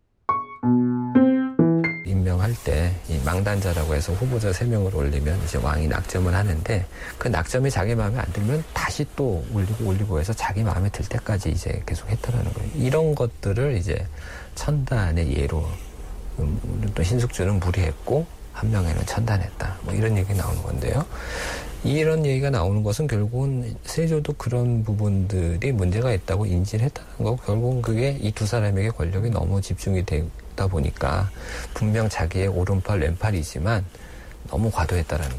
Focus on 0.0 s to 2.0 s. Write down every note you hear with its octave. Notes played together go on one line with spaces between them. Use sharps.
C#6
B2
C4
E3
C7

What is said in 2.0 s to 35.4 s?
임명할 때이 망단자라고 해서 후보자 세 명을 올리면 이제 왕이 낙점을 하는데 그 낙점이 자기 마음에 안 들면 다시 또 올리고 올리고 해서 자기 마음에 들 때까지 이제 계속 했다라는 거예요. 이런 것들을 이제 천단의 예로 음, 또 신숙주는 무리했고 한 명에는 천단했다. 뭐 이런 얘기 나오는 건데요. 이런 얘기가 나오는 것은 결국은 세조도 그런 부분들이 문제가 있다고 인지를 했다는 거고 결국은 그게 이두 사람에게 권력이 너무 집중이 되다 보니까 분명 자기의 오른팔 왼팔이지만 너무 과도했다라는